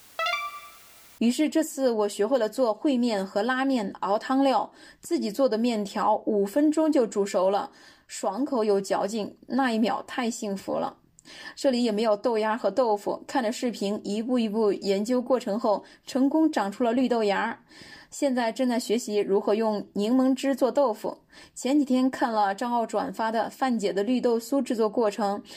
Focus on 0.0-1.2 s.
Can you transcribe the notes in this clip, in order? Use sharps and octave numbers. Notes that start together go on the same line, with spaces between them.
E5
F5
D6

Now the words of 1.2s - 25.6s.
于是这次我学会了做烩面和拉面，熬汤料，自己做的面条五分钟就煮熟了，爽口有嚼劲，那一秒太幸福了。这里也没有豆芽和豆腐，看着视频一步一步研究过程后，成功长出了绿豆芽。现在正在学习如何用柠檬汁做豆腐。前几天看了张奥转发的范姐的绿豆酥制作过程，